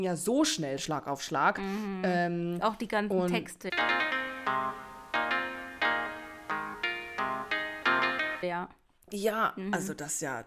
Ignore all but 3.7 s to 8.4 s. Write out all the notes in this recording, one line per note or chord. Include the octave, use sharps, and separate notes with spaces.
F4
A#2 A#3 D#4 G#4
C4 F4
D#4
C4
C3 G#3
A#2 A#3 D#4
C4 F4
A#2 A#3 D#4 G#4
D#3 G#3
F4 A#4
C3 G#3
D#4 G#4
C3 F3 A#3 C4 F4
C4 F4
D#4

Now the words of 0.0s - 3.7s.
ja so schnell Schlag auf Schlag. Ähm, Auch die ganzen Texte,